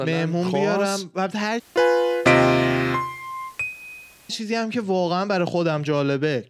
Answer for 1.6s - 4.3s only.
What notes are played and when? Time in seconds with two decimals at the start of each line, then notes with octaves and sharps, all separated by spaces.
1.76 F4 B4 G#5
2.25 D#2 C3 F4 D#5 B6 D7
2.94 C6
3.59 D#7